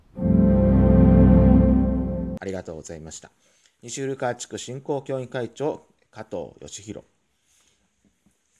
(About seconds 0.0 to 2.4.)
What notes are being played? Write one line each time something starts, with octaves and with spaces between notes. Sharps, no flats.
G1 C2 G2 F3 A3 C4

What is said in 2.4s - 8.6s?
ありがとうございました。西古川地区振興協議会長、加藤義弘。